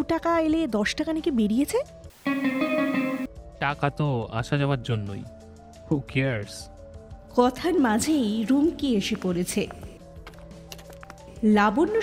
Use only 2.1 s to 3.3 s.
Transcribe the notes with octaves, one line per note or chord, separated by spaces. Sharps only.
C#4
C4
D#4
C#4
C4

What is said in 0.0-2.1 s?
টাকা এলে দশ টাকা নাকি বেরিয়েছে?